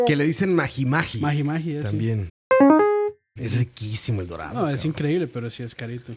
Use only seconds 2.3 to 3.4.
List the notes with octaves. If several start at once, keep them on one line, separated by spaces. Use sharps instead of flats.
C5
C#4
D#4
G#4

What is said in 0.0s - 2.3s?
Que le dicen maji maji. Magi magi, es, También.